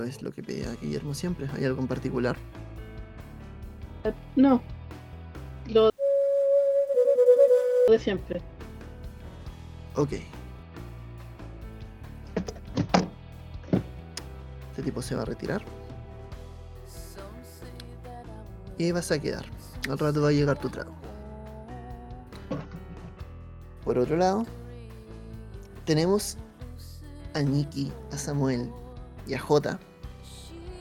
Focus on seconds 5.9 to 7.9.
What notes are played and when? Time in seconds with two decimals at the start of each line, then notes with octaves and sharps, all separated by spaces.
6.00 C#5
6.88 C#5
6.95 B4
7.06 C#5
7.17 B4
7.27 B4
7.37 C#5
7.49 B4